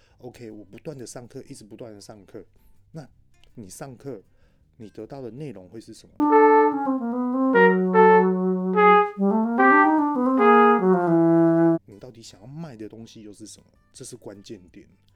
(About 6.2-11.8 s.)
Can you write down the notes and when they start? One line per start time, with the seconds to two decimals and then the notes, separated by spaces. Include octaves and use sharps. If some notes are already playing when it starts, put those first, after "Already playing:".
Already playing: D4
6.31 A4
6.73 C#4
6.86 C4
6.99 A#3
7.13 B3
7.34 C4
7.54 F#3 A#4
7.94 A4
8.76 G#4
9.18 G3
9.31 A3
9.44 A#3
9.58 C4 G4
9.71 D4
9.85 D#4
9.99 D4
10.16 B3
10.26 C4
10.39 A#3 G#4
10.80 F#3
10.94 F3
11.07 E3